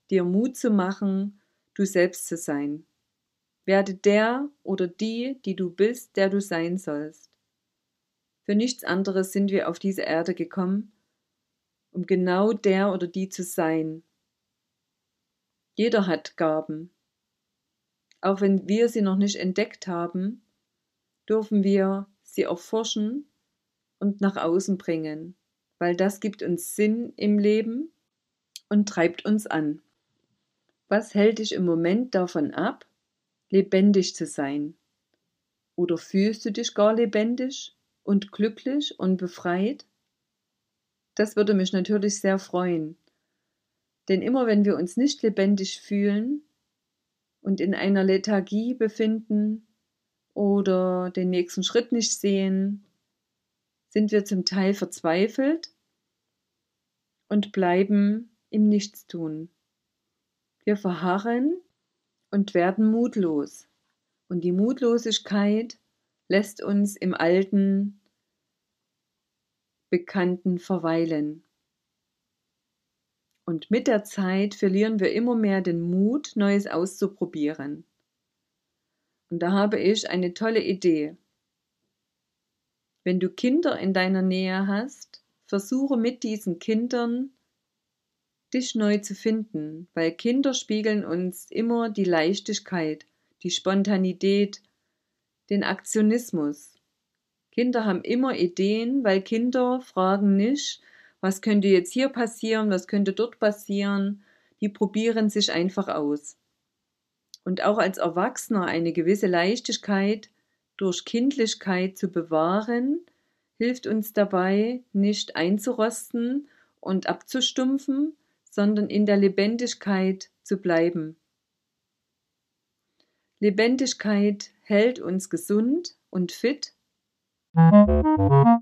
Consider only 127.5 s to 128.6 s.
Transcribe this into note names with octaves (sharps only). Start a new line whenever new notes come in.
E3
G#3
D2
D#4
G2
C#3
A#3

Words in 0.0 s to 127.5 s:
dir Mut zu machen, du selbst zu sein. Werde der oder die, die du bist, der du sein sollst. Für nichts anderes sind wir auf diese Erde gekommen, um genau der oder die zu sein. Jeder hat Gaben. Auch wenn wir sie noch nicht entdeckt haben, dürfen wir sie erforschen und nach außen bringen, weil das gibt uns Sinn im Leben und treibt uns an. Was hält dich im Moment davon ab, lebendig zu sein? Oder fühlst du dich gar lebendig? und glücklich und befreit? Das würde mich natürlich sehr freuen. Denn immer wenn wir uns nicht lebendig fühlen und in einer Lethargie befinden oder den nächsten Schritt nicht sehen, sind wir zum Teil verzweifelt und bleiben im Nichtstun. Wir verharren und werden mutlos. Und die Mutlosigkeit lässt uns im alten Bekannten verweilen. Und mit der Zeit verlieren wir immer mehr den Mut, Neues auszuprobieren. Und da habe ich eine tolle Idee. Wenn du Kinder in deiner Nähe hast, versuche mit diesen Kindern dich neu zu finden, weil Kinder spiegeln uns immer die Leichtigkeit, die Spontanität den Aktionismus. Kinder haben immer Ideen, weil Kinder fragen nicht, was könnte jetzt hier passieren, was könnte dort passieren. Die probieren sich einfach aus. Und auch als Erwachsener eine gewisse Leichtigkeit durch Kindlichkeit zu bewahren, hilft uns dabei, nicht einzurosten und abzustumpfen, sondern in der Lebendigkeit zu bleiben. Lebendigkeit hält uns gesund und fit